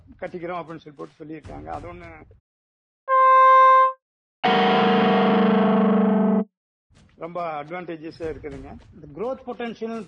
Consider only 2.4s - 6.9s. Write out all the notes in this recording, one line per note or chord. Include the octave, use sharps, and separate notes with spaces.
C5
G3 A3 A#4 F#5